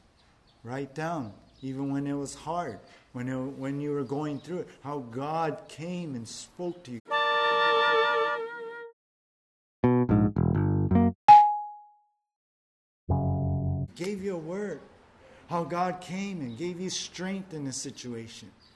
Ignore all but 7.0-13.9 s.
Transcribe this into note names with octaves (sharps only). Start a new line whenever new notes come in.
A#4 D5 A5
B2
A#1 G#2
E1
G1
F#2 A#3
G#5
F1 F#2 C#3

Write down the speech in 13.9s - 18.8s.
gave you a word, how God came and gave you strength in the situation.